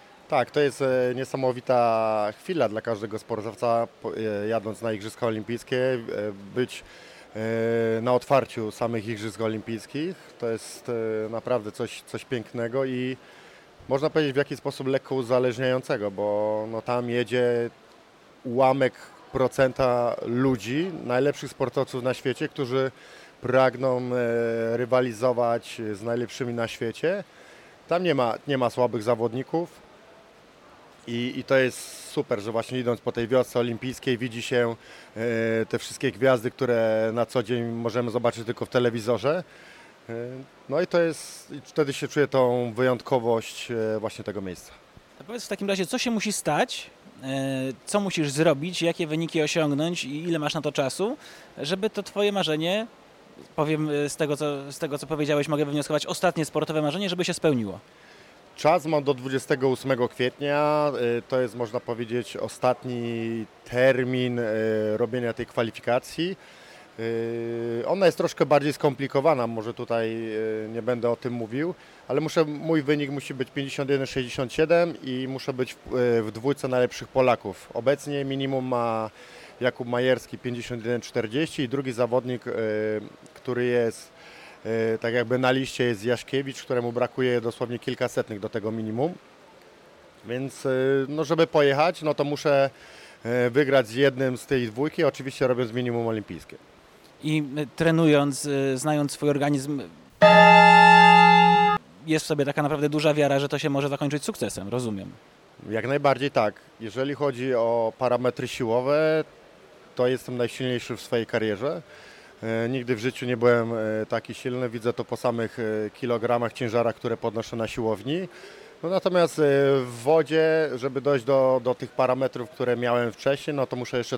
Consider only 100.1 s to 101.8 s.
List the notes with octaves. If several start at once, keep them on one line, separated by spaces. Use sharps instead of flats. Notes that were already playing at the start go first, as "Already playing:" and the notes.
F3 G#4 D#5 A5 F6